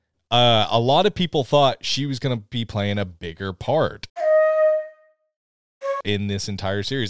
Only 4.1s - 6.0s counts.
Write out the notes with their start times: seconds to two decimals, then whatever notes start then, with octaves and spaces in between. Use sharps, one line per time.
4.17 F5
4.20 D#5
5.82 C#5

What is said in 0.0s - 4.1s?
Uh, a lot of people thought she was going to be playing a bigger part